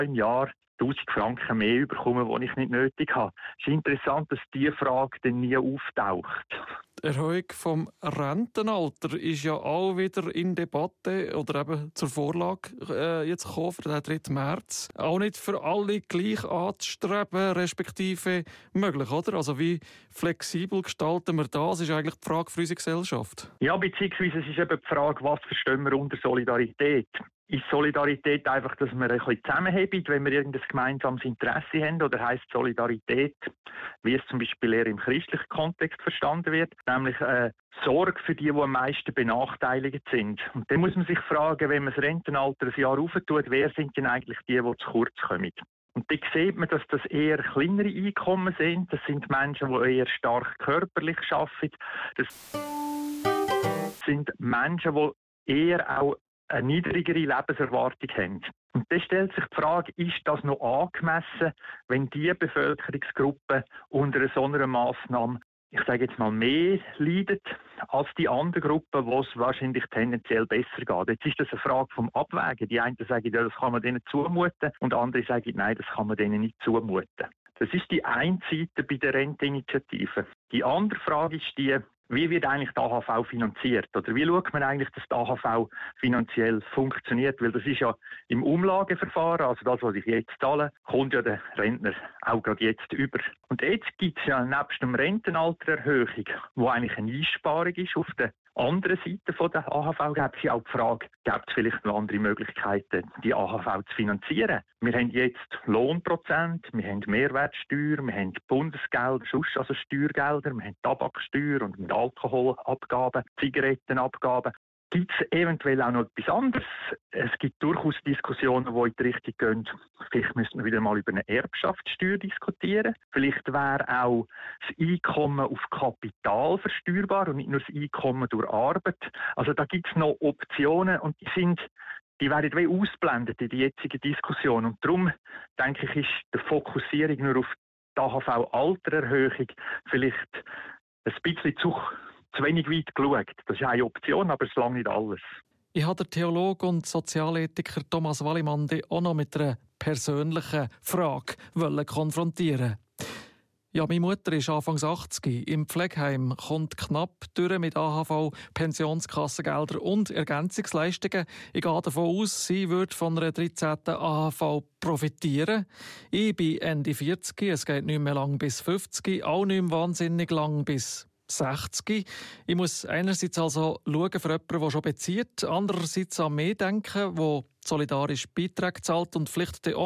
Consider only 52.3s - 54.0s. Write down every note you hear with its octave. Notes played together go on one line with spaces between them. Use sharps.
D4
D#4 F#4 G4
G4 C5
D#3 E3 G3